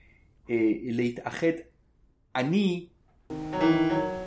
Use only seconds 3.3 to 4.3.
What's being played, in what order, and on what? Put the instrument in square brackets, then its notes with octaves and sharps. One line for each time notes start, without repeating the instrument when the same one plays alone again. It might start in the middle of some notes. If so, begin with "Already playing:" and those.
Already playing: [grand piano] C3 [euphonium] D#3
[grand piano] F#3
[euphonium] D#3 [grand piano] E3
[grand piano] F#3